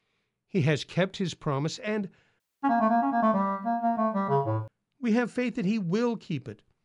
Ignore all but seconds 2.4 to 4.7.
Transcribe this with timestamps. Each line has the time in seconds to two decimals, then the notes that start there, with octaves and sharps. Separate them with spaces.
2.64 C#4
2.69 A#3
2.80 A3
2.90 A#3
3.02 C#4
3.12 A#3
3.22 A3
3.34 G3
3.65 A#3
3.82 A#3
3.97 A3
4.14 G3
4.29 C#3
4.46 A2